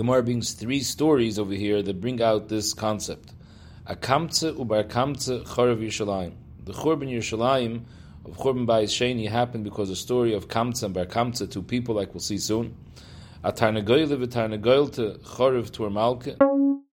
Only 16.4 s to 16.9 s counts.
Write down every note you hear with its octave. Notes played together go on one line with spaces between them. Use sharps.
C#4